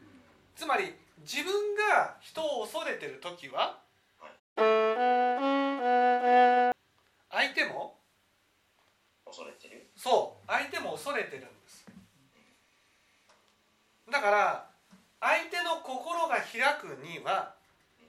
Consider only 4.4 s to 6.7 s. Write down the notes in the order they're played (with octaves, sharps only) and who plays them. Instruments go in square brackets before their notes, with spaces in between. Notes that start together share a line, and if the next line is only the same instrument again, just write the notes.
[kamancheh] A3
B3
C#4
B3
B3